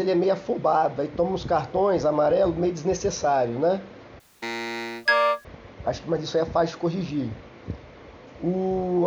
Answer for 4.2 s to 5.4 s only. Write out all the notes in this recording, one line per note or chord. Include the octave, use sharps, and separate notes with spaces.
A#2
A#3 D5 G#6